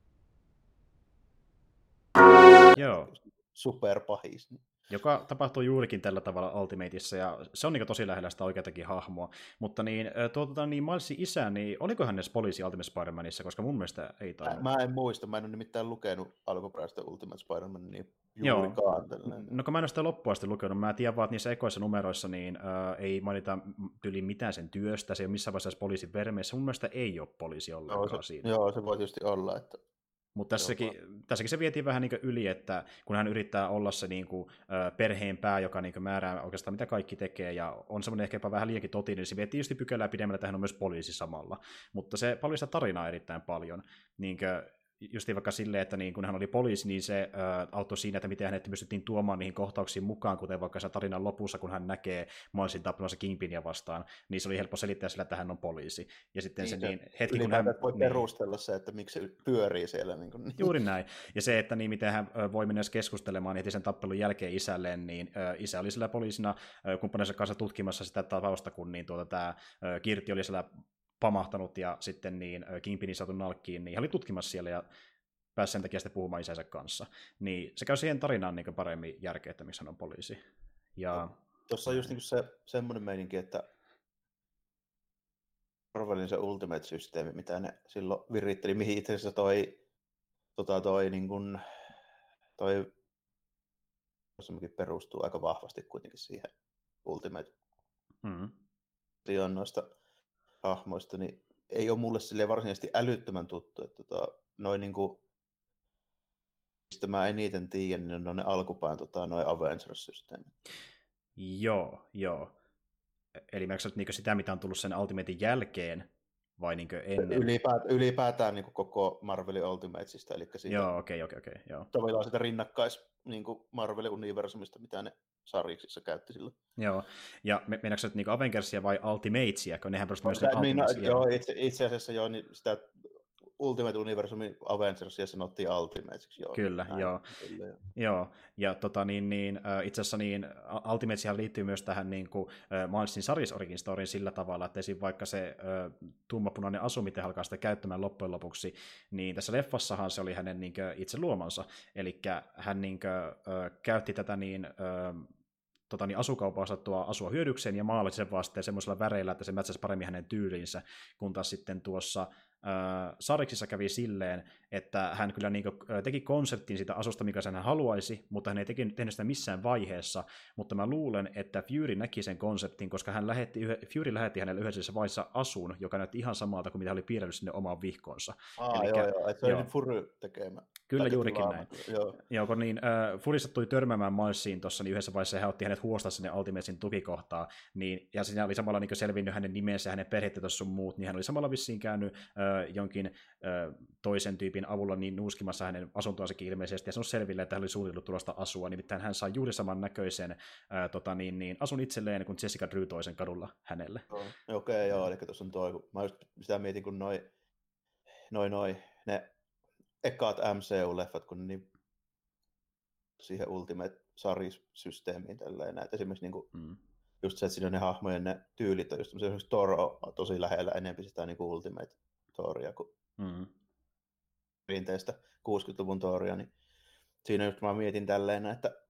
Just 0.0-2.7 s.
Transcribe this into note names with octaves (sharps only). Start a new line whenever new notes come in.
F#2 C3 F#4 A#4